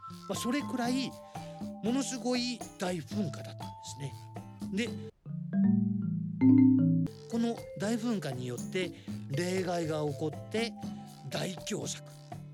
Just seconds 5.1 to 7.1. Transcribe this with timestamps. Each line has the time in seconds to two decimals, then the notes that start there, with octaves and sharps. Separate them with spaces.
5.26 D3 F3
5.53 G3
5.64 A2 A3
6.02 E3
6.41 A2 C4
6.49 D4
6.58 C4
6.79 E3